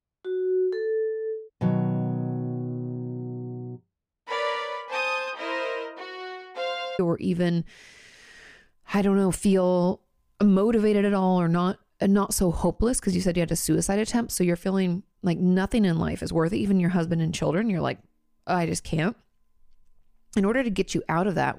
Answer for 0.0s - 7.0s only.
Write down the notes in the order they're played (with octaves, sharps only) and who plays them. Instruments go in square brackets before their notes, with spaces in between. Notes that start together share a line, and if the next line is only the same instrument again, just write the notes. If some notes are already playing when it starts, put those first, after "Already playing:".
[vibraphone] F#4
A4
[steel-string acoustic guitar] B2 D#3 F#3
[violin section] A#4 B4 C#5 D5 B5
C5 G#5 A5 D#6 G6
E4 A#4 C5 D#5
F#4
C5 F5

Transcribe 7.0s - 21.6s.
or even, I don't know, feel motivated at all or not not so hopeless because you said you had a suicide attempt so you're feeling like nothing in life is worth it even your husband and children you're like i just can't in order to get you out of that